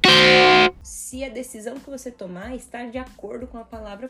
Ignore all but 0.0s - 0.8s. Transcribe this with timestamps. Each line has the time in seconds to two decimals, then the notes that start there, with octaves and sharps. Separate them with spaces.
0.05 F#4 C5